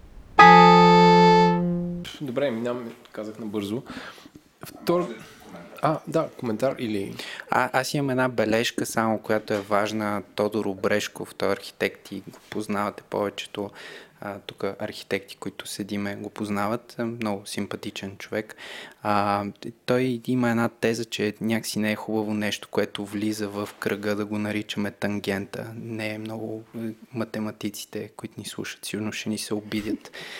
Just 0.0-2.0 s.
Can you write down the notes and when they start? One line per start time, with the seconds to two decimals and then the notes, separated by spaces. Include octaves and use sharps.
0.39 F3 A4 G#5 D#6 B6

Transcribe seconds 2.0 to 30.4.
добре, минаваме, казах набързо. Втор... А, да, коментар или... А, аз имам една бележка, само която е важна. Тодор Обрешков, той е архитект и го познавате повечето. Тук архитекти, които седиме, го познават. Е Много симпатичен човек. А, той има една теза, че някакси не е хубаво нещо, което влиза в кръга да го наричаме тангента. Не е много е, математиците, които ни слушат, сигурно ще ни се обидят,